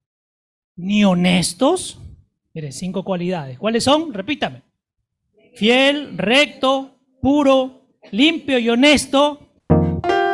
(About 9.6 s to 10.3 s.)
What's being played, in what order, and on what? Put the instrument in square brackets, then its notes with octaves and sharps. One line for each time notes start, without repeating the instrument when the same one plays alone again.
[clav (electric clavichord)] F2 D#3 A#3 D#4
[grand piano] F4
G4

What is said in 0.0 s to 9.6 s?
ni honestos. Mire, cinco cualidades. ¿Cuáles son? Repítame. Fiel, recto, puro, limpio y honesto.